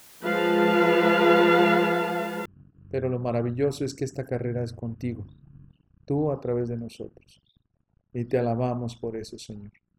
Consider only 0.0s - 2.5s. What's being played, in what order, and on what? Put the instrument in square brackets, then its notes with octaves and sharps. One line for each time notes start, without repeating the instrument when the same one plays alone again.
[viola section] F3 G#3 B4 F5 A5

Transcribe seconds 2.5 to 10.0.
pero lo maravilloso es que esta carrera es contigo, tú a través de nosotros. Y te alabamos por eso, Señor.